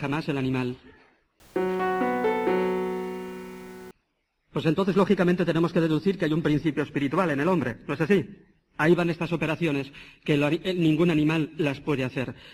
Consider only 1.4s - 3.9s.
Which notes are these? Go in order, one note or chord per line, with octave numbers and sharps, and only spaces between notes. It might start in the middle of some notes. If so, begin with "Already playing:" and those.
F#3
F#4
B3
A4
F#3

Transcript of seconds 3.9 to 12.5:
Pues entonces, lógicamente, tenemos que deducir que hay un principio espiritual en el hombre, ¿no es así? Ahí van estas operaciones que eh, ningún animal las puede hacer,